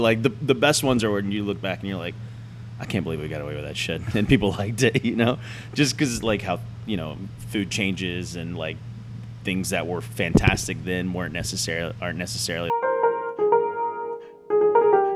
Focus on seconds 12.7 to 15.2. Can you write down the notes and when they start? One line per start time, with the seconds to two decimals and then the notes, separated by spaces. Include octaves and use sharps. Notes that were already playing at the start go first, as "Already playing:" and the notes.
Already playing: A#4
12.83 C5
13.03 A#4
13.39 G#4
13.52 A#4
14.50 G#4
14.61 G#4
14.75 A#4
14.81 G#4
14.93 G4